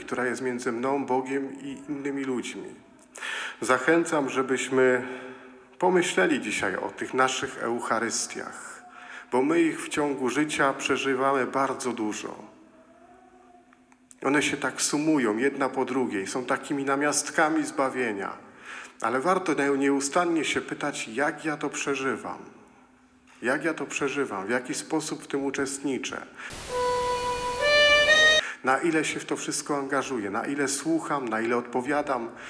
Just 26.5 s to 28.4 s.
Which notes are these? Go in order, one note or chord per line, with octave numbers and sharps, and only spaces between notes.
B4
D5
D#5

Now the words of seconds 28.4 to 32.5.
na ile się w to wszystko angażuję, na ile słucham, na ile odpowiadam,